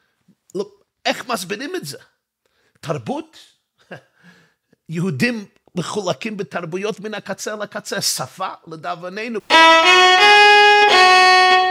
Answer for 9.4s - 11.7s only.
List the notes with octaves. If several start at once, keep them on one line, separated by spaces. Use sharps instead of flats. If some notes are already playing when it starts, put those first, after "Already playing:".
E4
F#4
G#4
F#4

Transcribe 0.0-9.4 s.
לא, איך מסבירים את זה? תרבות? יהודים מחולקים בתרבויות מן הקצה לקצה. שפה, לדאבוננו,